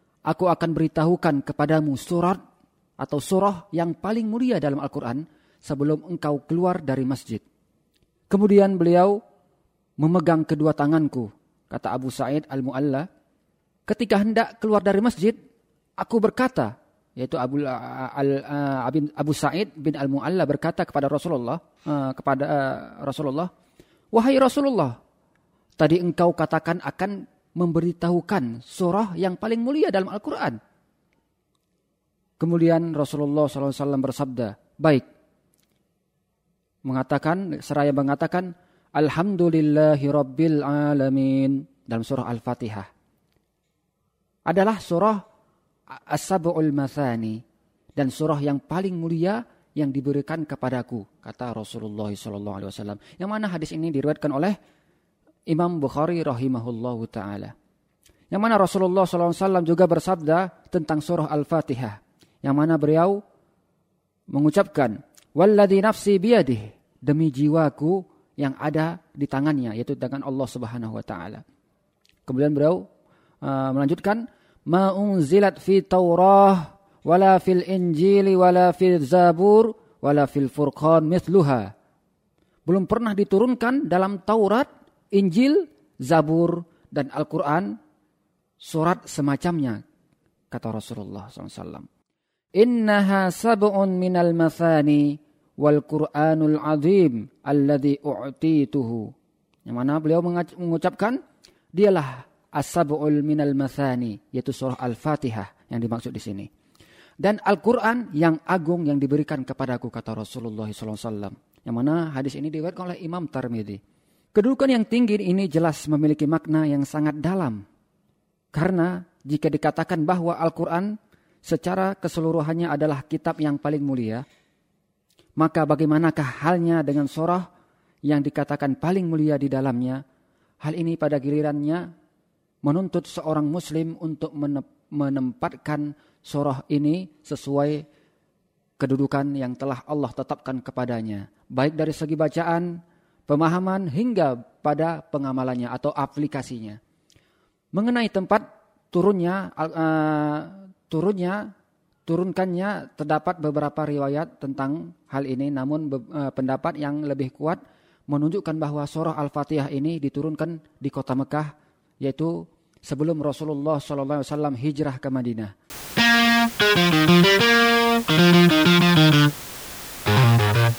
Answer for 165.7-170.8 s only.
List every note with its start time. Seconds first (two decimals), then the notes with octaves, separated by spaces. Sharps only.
165.98 A#3
166.61 G#3
166.77 F3
166.93 D#3
167.08 F3
167.24 G3
167.40 A#3
168.10 D#3
168.19 F3
168.34 F3
168.51 D#3
168.66 F3
168.82 F3
168.97 D#3
169.13 D3
170.07 G#2
170.17 C3
170.24 A#2
170.39 G#2
170.55 A#2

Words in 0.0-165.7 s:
Aku akan beritahukan kepadamu surat atau surah yang paling mulia dalam Al-Qur'an sebelum engkau keluar dari masjid. Kemudian beliau memegang kedua tanganku, kata Abu Sa'id Al-Mu'alla. Ketika hendak keluar dari masjid, aku berkata, yaitu Abu al, Abu Sa'id bin Al-Mu'alla berkata kepada Rasulullah kepada Rasulullah wahai Rasulullah tadi engkau katakan akan memberitahukan surah yang paling mulia dalam Al-Qur'an. Kemudian Rasulullah SAW bersabda baik. Mengatakan seraya mengatakan Alhamdulillahi Rabbil Alamin dalam surah Al-Fatihah. Adalah surah As-Sab'ul Mathani dan surah yang paling mulia yang diberikan kepadaku kata Rasulullah sallallahu alaihi wasallam. Yang mana hadis ini diriwayatkan oleh Imam Bukhari rahimahullahu taala. Yang mana Rasulullah sallallahu alaihi wasallam juga bersabda tentang surah Al-Fatihah. Yang mana beliau mengucapkan walladzi nafsi biyadih demi jiwaku yang ada di tangannya yaitu tangan Allah Subhanahu wa taala. Kemudian beliau uh, melanjutkan ma unzilat fi Taurah wala fil Injili wala fil Zabur wala fil Furqan mithluha. Belum pernah diturunkan dalam Taurat, Injil, Zabur dan Al-Qur'an surat semacamnya kata Rasulullah SAW. Innaha sab'un minal mathani wal Qur'anul azim alladhi u'tituhu. Yang mana beliau mengucapkan dialah as-sab'ul minal mathani yaitu surah Al-Fatihah yang dimaksud di sini. Dan Al-Qur'an yang agung yang diberikan kepadaku kata Rasulullah SAW. Yang mana hadis ini diriwayatkan oleh Imam Tirmidzi. Kedudukan yang tinggi ini jelas memiliki makna yang sangat dalam. Karena jika dikatakan bahwa Al-Qur'an secara keseluruhannya adalah kitab yang paling mulia, maka bagaimanakah halnya dengan surah yang dikatakan paling mulia di dalamnya? Hal ini pada gilirannya menuntut seorang muslim untuk menempatkan surah ini sesuai kedudukan yang telah Allah tetapkan kepadanya. Baik dari segi bacaan, pemahaman hingga pada pengamalannya atau aplikasinya. Mengenai tempat turunnya uh, turunnya turunkannya terdapat beberapa riwayat tentang hal ini namun uh, pendapat yang lebih kuat menunjukkan bahwa surah Al-Fatihah ini diturunkan di kota Mekah yaitu sebelum Rasulullah SAW hijrah ke Madinah.